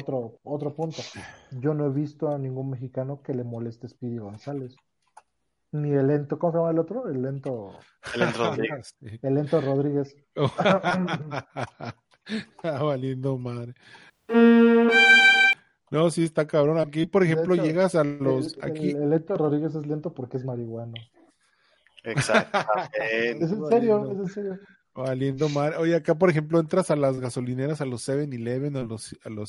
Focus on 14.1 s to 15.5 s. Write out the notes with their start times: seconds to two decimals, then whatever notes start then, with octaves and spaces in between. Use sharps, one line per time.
14.30 A#3
14.91 G5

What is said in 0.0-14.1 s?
otro, otro punto. Yo no he visto a ningún mexicano que le moleste Speedy González. Ni el lento, ¿cómo se llama el otro? El lento, el Enzo Rodríguez. Sí. el lento Rodríguez. Ah, valiendo madre.